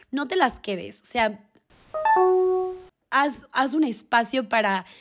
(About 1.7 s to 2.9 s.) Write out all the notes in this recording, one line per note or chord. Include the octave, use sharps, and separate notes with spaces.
D#5
A5
F#4